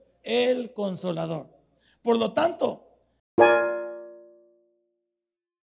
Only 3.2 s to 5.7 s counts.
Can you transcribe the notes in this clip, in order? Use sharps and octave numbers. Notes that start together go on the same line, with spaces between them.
F4 A#4 D5 G#5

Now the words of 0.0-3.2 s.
el Consolador. Por lo tanto,